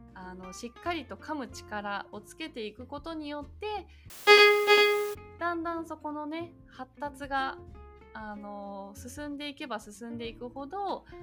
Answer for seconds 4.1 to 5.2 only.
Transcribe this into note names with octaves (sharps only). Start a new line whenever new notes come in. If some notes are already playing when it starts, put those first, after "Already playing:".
G#4
G#4